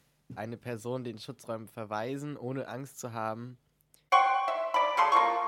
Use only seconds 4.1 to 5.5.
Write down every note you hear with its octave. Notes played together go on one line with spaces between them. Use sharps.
F#5 G5 C6 C#6
E5
D5 B5
C#3 G#4 A4 C6
A#3 F4 A4 C#6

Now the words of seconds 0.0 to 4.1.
eine Person den Schutzräumen verweisen, ohne Angst zu haben,